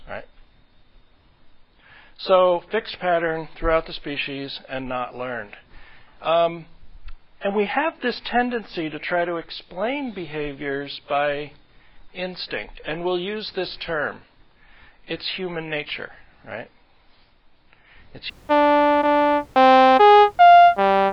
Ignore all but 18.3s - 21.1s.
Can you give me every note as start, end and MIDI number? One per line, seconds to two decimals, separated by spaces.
18.50 18.99 62
19.03 19.38 62
19.56 19.95 60
19.99 20.24 68
20.40 20.69 77
20.78 21.09 55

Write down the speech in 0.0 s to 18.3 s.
right? So fixed pattern throughout the species and not learned. Um, and we have this tendency to try to explain behaviors by instinct, and we'll use this term. It's human nature, right? It's